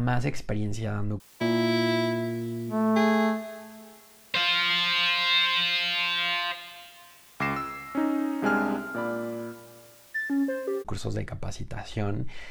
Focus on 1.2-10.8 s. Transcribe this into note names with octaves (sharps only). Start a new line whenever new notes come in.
A#2 E4
A3
G#4
C5 F5
C#2 D6 A#6 C7 E7
E6
C#4 D#4
C2 C3 G#3 D4 G#5 F6
A#2 D5 B5
A6
C#4
C5
G4